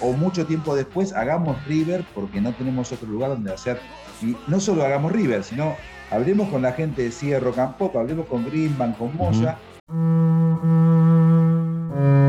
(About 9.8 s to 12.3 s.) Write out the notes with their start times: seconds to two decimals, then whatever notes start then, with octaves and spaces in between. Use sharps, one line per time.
9.92 E3
10.59 E3
11.93 C#3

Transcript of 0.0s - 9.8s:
mucho tiempo después hagamos River porque no tenemos otro lugar donde hacer. Y no solo hagamos River, sino hablemos con la gente de Cierro Campo, hablemos con Greenbank, con Moya.